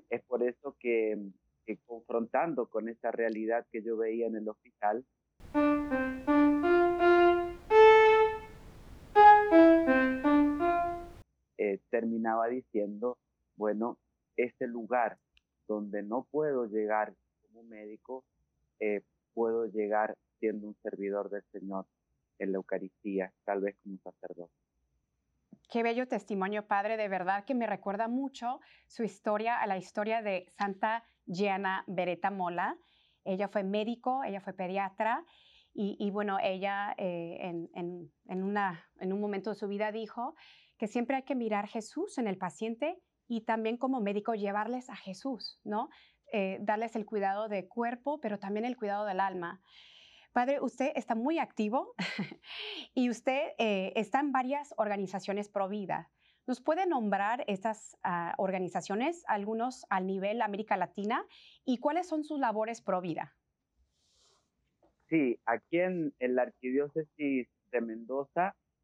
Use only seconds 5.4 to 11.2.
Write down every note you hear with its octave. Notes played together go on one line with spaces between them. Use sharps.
D4
C4
D4
F4
F4
A4
G#4
E4
C4
D4
F4